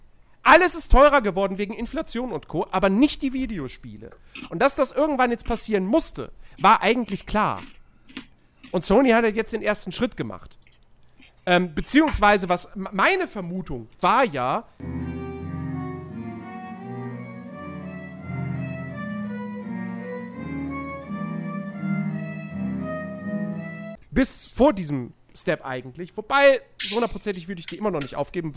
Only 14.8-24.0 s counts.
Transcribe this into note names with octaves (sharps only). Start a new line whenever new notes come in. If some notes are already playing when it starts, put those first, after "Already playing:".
Already playing: E2 C3 F3
G4
F2 C3 D#3
F#4
A2 F#3 A#3 F4
F#4
B2 F#3 A#3 G4
C#5
F2 D3 F#3 D5
E5
F2 C3 D#3 F#3 F5
E5
A#2 F3 G#3 D5
B4
A#2 F#3 A#3 A#4
B4
D#2 C#3 F3 C5
C#5
G#2 E3 G3 A#3 D5
D5
G#2 D#3 G3 F5
E5
F2 C3 E3 G3 A#3
D#5
G#2 E3 G3 D#5
E5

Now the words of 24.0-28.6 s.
bis vor diesem Step eigentlich, wobei so hundertprozentig würde ich die immer noch nicht aufgeben,